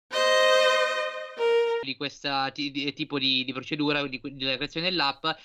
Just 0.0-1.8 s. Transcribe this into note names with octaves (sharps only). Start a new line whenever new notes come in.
C5 D#5
A#4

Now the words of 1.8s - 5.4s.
di questo t- tipo di, di procedura, di, della creazione dell'app,